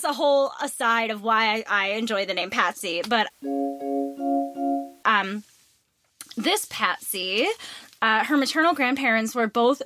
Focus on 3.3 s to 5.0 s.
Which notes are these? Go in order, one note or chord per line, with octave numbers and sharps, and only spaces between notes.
C#4 G#4 C#5 F5
C#4 G#4 C#5 F5
C#4 F4 C#5 F5
C#4 F4 C#5 F5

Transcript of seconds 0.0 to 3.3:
a whole aside of why I, I enjoy the name Patsy, but